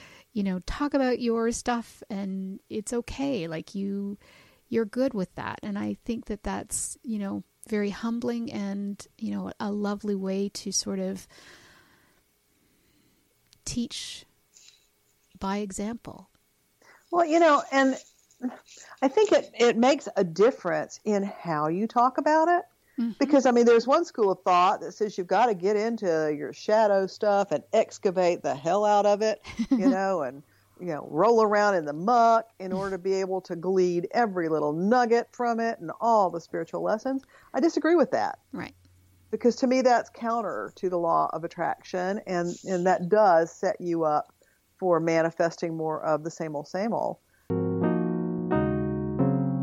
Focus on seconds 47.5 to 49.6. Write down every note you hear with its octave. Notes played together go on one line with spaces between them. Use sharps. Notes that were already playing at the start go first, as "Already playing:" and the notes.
Already playing: G#2 F3 C4 F#4 A#4
F3 A#3 D#4 F#4
D#2 C#3 G#3 D#4 F#4
C#3 F#3 C4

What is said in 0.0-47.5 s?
you know talk about your stuff and it's okay like you you're good with that and I think that that's you know very humbling and you know a lovely way to sort of teach by example. Well, you know, and I think it, it makes a difference in how you talk about it. Mm-hmm. Because, I mean, there's one school of thought that says you've got to get into your shadow stuff and excavate the hell out of it, you know, and you know, roll around in the muck in order to be able to glean every little nugget from it and all the spiritual lessons. I disagree with that. Right. Because to me, that's counter to the law of attraction, and, and that does set you up for manifesting more of the same old, same old.